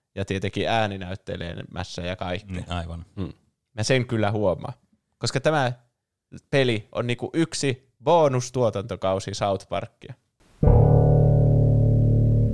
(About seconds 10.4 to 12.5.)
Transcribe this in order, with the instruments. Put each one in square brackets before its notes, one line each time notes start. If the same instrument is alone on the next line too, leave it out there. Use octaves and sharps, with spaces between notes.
[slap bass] D1 D3